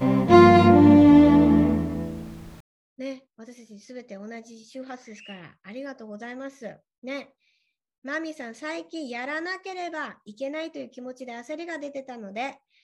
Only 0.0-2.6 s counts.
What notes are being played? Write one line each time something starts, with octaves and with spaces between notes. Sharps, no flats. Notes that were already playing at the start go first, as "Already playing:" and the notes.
Already playing: C3 G3 C4
G2 F3 A#3 F4
D4
E2 E3 A3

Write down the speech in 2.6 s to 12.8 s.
ね、私たちすべて同じ周波数ですから、ありがとうございます。ね。マミさん、最近やらなければいけないという気持ちで焦りが出てたので、